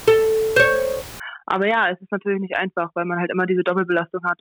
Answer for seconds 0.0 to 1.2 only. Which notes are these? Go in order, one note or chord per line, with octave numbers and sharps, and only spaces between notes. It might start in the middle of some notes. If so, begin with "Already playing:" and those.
A4
C5 C#5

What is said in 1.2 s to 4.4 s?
Aber ja, es ist natürlich nicht einfach, weil man halt immer diese Doppelbelastung hat.